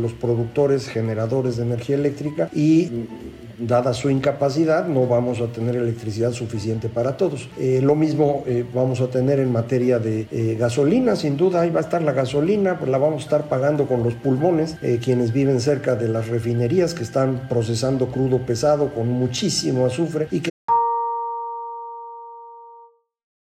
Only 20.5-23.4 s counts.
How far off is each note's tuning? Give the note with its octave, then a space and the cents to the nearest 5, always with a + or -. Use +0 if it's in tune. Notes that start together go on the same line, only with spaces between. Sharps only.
A#4 +0 A#5 +0 D6 +0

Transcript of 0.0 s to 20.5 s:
los productores, generadores de energía eléctrica y dada su incapacidad, no vamos a tener electricidad suficiente para todos. Eh, lo mismo eh, vamos a tener en materia de eh, gasolina, sin duda ahí va a estar la gasolina, pues la vamos a estar pagando con los pulmones, quienes viven cerca de las refinerías que están procesando crudo pesado con muchísimo azufre y que